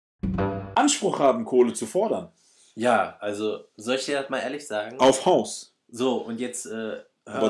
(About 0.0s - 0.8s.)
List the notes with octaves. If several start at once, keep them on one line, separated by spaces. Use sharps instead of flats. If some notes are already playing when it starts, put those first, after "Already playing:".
F#2
F#2
G2